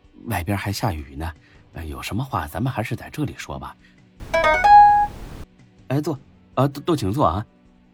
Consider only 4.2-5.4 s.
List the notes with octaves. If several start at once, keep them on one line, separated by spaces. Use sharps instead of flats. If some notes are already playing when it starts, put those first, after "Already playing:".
E4
D#4
F#5
G#5